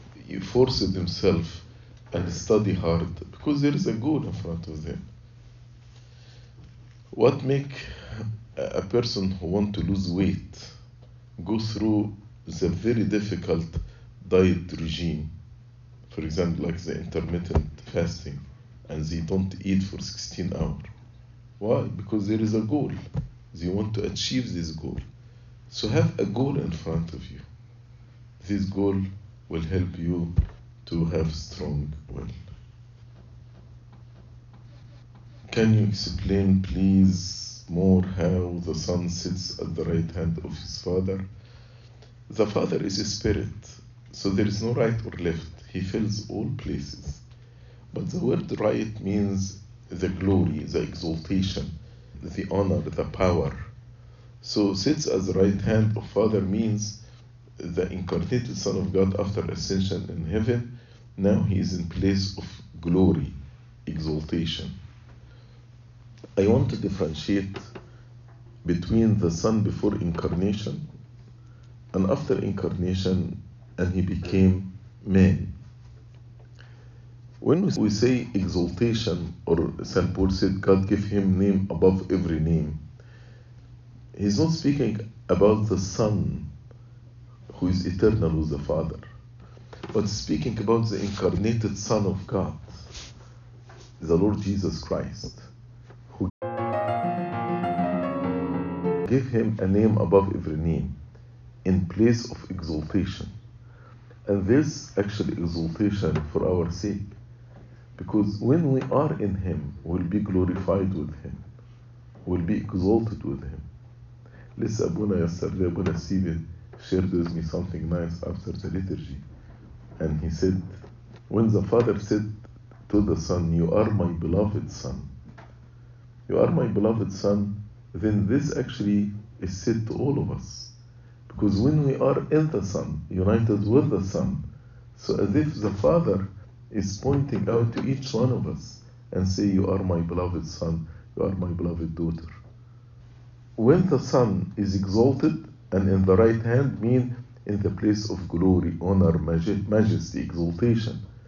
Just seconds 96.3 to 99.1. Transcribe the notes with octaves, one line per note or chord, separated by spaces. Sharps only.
A#2 C5
A#2 C#5
A#2 D#5
A#2 F5
F3
F3
A#2
F3
F2 F5
F2
D#5
F2
C#5
C#3
F2 A#4
C#3
F2
C#3
F3 A4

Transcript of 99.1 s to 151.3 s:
gave him a name above every name in place of exaltation. And this actually exaltation for our sake. Because when we are in Him, we'll be glorified with Him, we'll be exalted with Him. Listen, Abuna yesterday, Abuna Sibin shared with me something nice after the liturgy. And he said, When the Father said to the Son, You are my beloved Son, you are my beloved Son, then this actually is said to all of us. Because when we are in the Son, united with the Son, so as if the Father is pointing out to each one of us and say, You are my beloved Son, you are my beloved daughter. When the Son is exalted and in the right hand, mean in the place of glory, honor, majesty, exaltation.